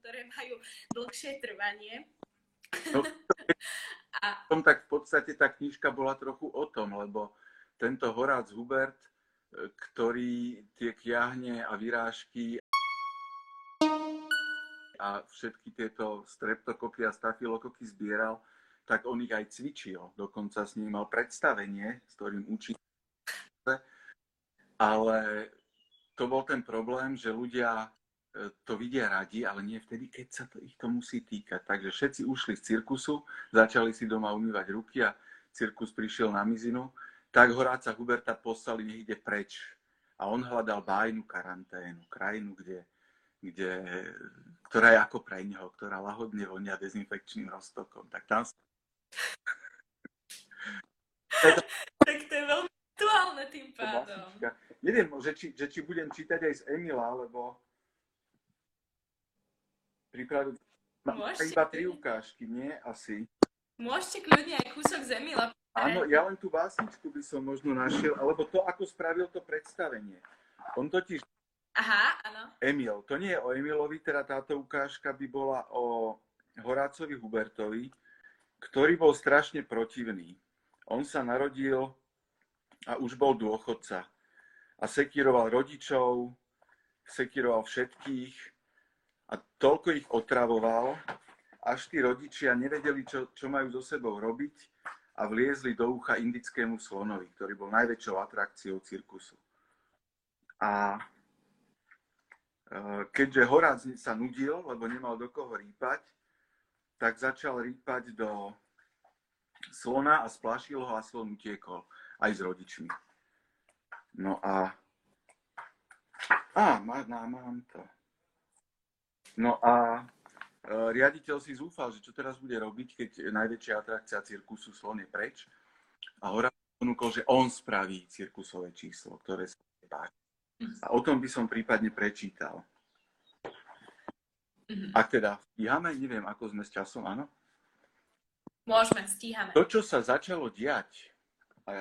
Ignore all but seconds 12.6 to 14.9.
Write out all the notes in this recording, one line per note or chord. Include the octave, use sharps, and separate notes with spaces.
C#6
D#4
F#6